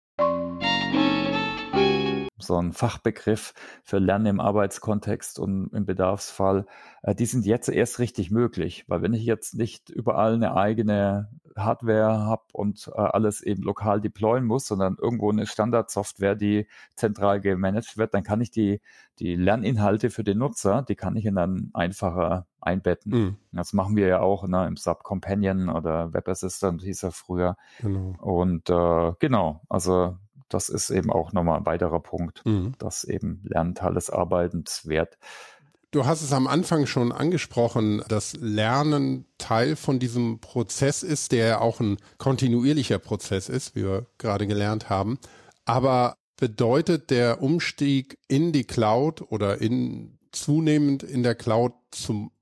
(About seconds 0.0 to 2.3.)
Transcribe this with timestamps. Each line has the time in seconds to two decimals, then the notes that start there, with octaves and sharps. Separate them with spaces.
0.19 F2 D5 C6 C#6
0.61 F#1 F5 A#5
0.91 C4 C#4 D#4 A4
1.31 A4
1.73 C#2 F#4 G4 G5 G#5